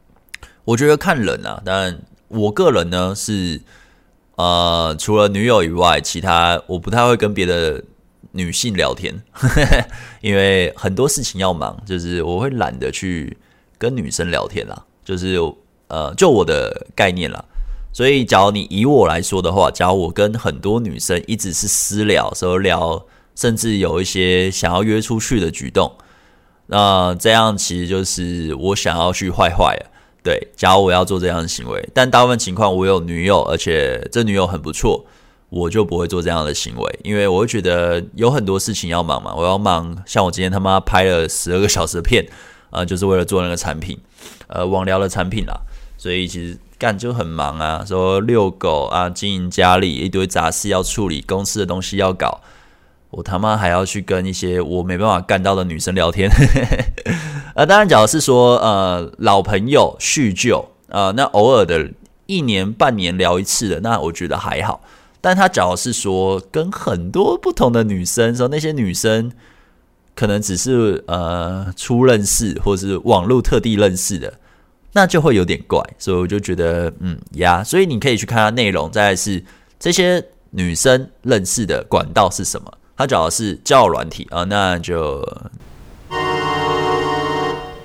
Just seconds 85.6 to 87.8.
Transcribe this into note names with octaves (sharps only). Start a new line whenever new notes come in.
F#2 D3 D#3 F#4 A#5 C6